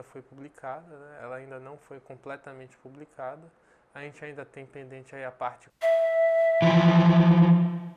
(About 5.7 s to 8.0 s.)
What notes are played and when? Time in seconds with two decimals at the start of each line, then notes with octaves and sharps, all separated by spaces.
5.82 E5
6.62 E3 F3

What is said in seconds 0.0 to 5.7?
foi publicada, né? ela ainda não foi completamente publicada. A gente ainda tem pendente aí a parte